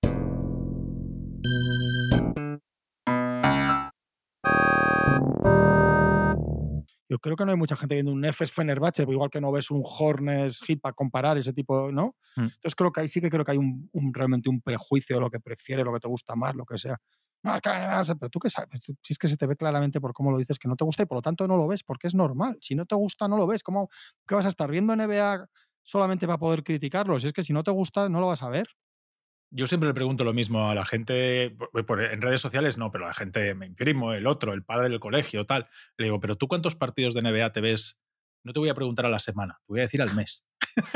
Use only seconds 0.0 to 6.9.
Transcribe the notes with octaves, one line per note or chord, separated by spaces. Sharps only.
F1 E2 G#2
B2 G6
E1 A#1 C3
D3
B2
C#2
E6
D#1 C#5 G5 D#6
C#3 C4
D2 A#2 D#3 G3 D#4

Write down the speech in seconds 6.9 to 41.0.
Yo creo que no hay mucha gente viendo un Nefes Fenerbahce, igual que no ves un Hornets Hit para comparar ese tipo, ¿no? Mm. Entonces creo que ahí sí que creo que hay un, un- realmente un prejuicio de lo que prefieres, lo que te gusta más, lo que sea. No, es que, no sé, pero tú qué sabes, si es que se te ve claramente por cómo lo dices que no te gusta y por lo tanto no lo ves, porque es normal. Si no te gusta, no lo ves. ¿Cómo qué vas a estar viendo NBA solamente para poder criticarlo? Si es que si no te gusta, no lo vas a ver. Yo siempre le pregunto lo mismo a la gente, en redes sociales no, pero a la gente, mi primo, el otro, el padre del colegio, tal. Le digo, pero tú cuántos partidos de NBA te ves? No te voy a preguntar a la semana, te voy a decir al mes.